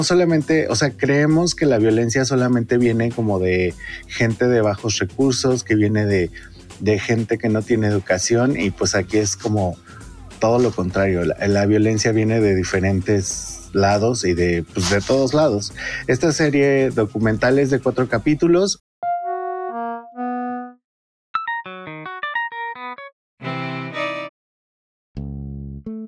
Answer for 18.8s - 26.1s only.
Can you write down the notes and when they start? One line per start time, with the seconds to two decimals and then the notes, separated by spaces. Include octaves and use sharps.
19.03 F5
19.22 F#4
19.71 A#3
20.15 B3
21.35 E6
21.47 A#5
21.66 F#3
21.87 D#3
22.06 F#4
22.23 D5
22.35 A#5
22.52 A#4
22.75 B3
22.98 C#5
23.40 C3 E3 C4
23.93 D#4 E4 D5
25.17 C#2
25.86 A3